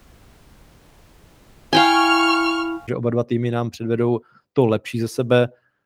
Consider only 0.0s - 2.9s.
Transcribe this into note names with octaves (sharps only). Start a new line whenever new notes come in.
E4 F5 G5 G#5 C#6 F6